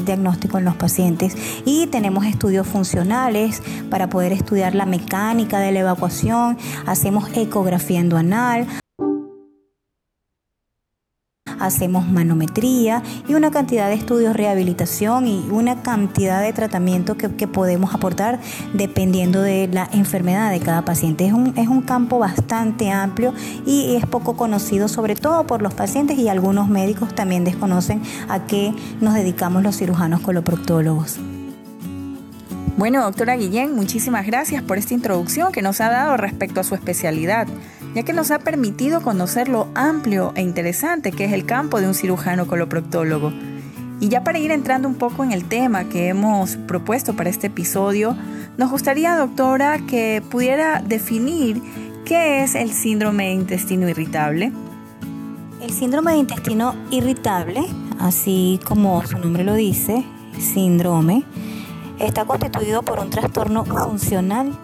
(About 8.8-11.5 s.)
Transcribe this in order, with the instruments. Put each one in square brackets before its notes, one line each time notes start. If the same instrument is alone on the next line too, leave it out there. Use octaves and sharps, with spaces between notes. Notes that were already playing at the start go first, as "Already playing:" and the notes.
[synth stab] A#2 D3 D4 G4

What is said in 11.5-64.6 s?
hacemos manometría, y una cantidad de estudios, rehabilitación y una cantidad de tratamiento que, podemos aportar dependiendo de la enfermedad de cada paciente. Es un, es un campo bastante amplio y es poco conocido, sobre todo por los pacientes y algunos médicos también desconocen a qué nos dedicamos los cirujanos coloproctólogos. Bueno, doctora Guillén, muchísimas gracias por esta introducción que nos ha dado respecto a su especialidad ya que nos ha permitido conocer lo amplio e interesante que es el campo de un cirujano coloproctólogo. Y ya para ir entrando un poco en el tema que hemos propuesto para este episodio, nos gustaría, doctora, que pudiera definir qué es el síndrome de intestino irritable. El síndrome de intestino irritable, así como su nombre lo dice, síndrome, está constituido por un trastorno funcional